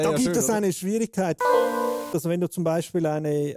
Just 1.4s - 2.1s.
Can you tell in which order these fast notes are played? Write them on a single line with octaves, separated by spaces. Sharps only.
B4 D4 C5 A#3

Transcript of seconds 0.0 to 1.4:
Da ja gibt schön, es oder? eine Schwierigkeit.